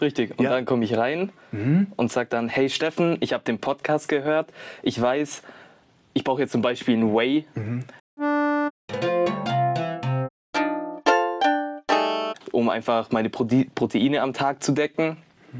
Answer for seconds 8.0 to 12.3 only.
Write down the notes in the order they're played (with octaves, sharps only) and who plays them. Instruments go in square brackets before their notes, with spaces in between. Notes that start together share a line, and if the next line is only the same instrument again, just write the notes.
[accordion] D4
[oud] G#2 B3
F3 F4
D2 G3 C#5
C3 F4
E3
C3
[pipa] F3 D4 D#4
F4 A4 C5 F5
D4 G5
G3 A3 D#4 G#4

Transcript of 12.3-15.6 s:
um einfach meine Proteine am Tag zu decken.